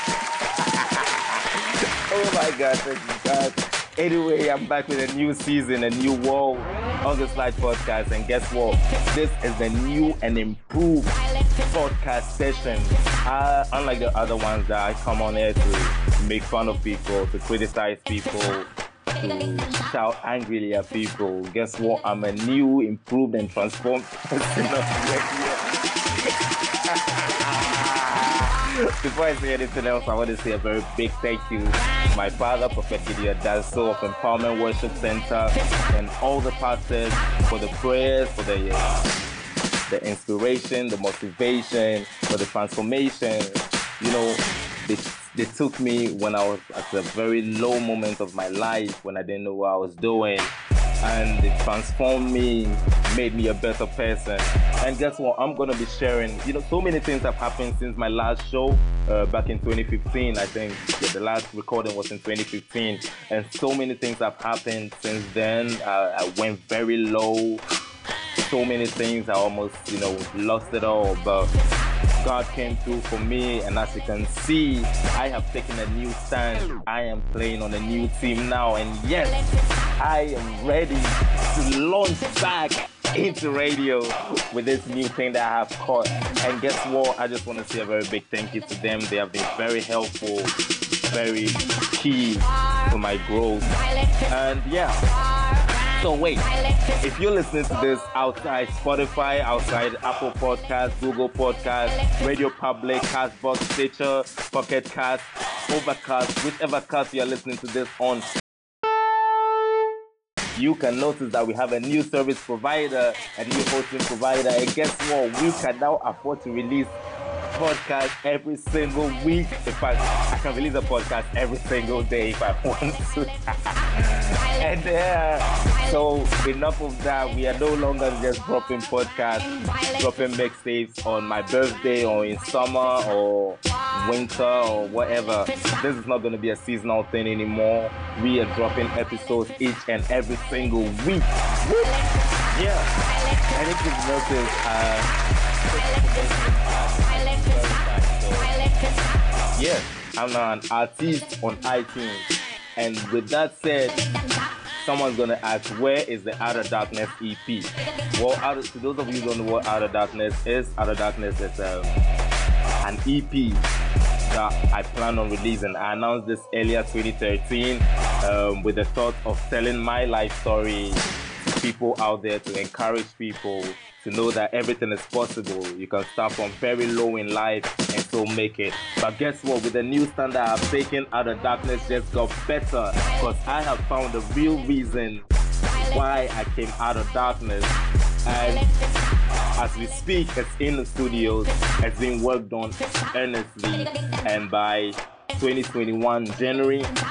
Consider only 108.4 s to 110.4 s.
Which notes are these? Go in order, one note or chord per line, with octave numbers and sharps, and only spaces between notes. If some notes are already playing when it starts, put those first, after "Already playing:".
A4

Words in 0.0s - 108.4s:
oh my god, thank you God. Anyway, I'm back with a new season, a new world, August Live Podcast, and guess what? This is the new and improved podcast session. Uh, unlike the other ones that I come on here to make fun of people, to criticize people, to shout angrily at people. Guess what? I'm a new, improved, and transformed person. Before I say anything else, I want to say a very big thank you my father, Prophet Gideon Dasso of Empowerment Worship Center, and all the pastors for the prayers, for the uh, the inspiration, the motivation, for the transformation. You know, they, they took me when I was at a very low moment of my life, when I didn't know what I was doing, and they transformed me, made me a better person. And guess what? I'm gonna be sharing. You know, so many things have happened since my last show uh, back in 2015. I think yeah, the last recording was in 2015, and so many things have happened since then. Uh, I went very low. So many things. I almost, you know, lost it all, but. God came through for me, and as you can see, I have taken a new stand. I am playing on a new team now, and yes, I am ready to launch back into radio with this new thing that I have caught. And guess what? I just want to say a very big thank you to them. They have been very helpful, very key to my growth. And yeah. So wait, if you're listening to this outside Spotify, outside Apple Podcasts, Google Podcasts, Radio Public, Castbox, Stitcher, Pocket Cast, Overcast, whichever cast you are listening to this on,